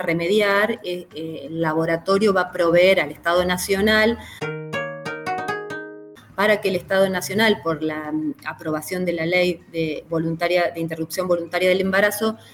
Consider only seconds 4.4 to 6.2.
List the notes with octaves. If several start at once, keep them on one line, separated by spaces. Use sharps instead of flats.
D#3 A#4
A#3 C#5
D#4 A#4
F#4
D#4
G#4
D#4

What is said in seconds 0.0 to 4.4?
Remediar, el laboratorio va a proveer al Estado Nacional